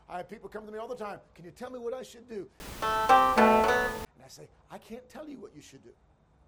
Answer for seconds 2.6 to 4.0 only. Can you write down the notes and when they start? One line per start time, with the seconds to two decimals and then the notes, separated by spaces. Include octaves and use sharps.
2.82 A3
3.09 C4 G4
3.37 B2 A3
3.64 F#3 B3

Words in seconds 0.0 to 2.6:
I have people come to me all the time. Can you tell me what I should do?